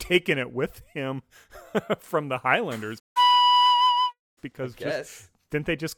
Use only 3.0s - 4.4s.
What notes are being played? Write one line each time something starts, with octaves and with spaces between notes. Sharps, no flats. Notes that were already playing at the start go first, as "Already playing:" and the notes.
B5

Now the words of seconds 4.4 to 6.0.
because just, yes. Didn't they just